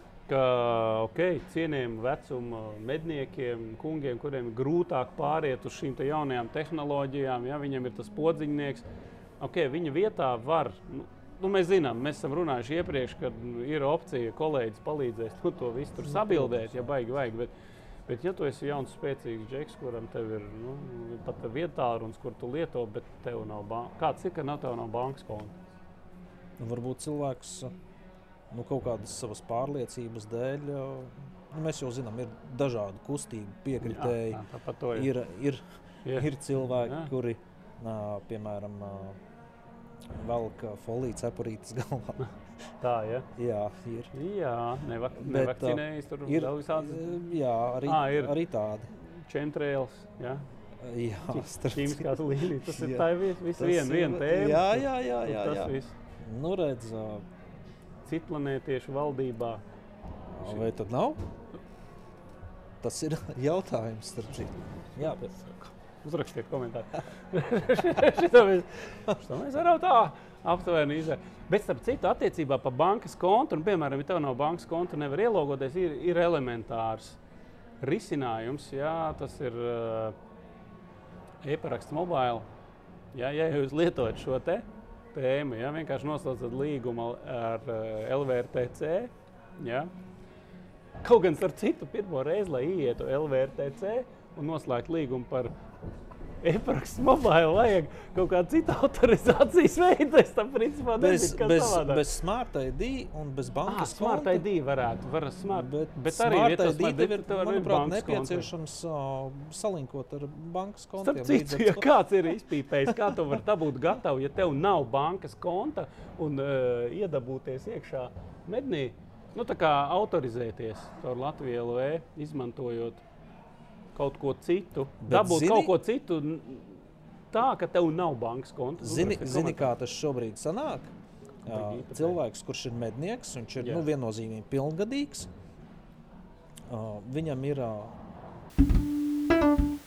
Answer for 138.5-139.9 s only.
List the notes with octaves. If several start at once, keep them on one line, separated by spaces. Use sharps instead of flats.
C#4
E4
D4
E4
D4
D4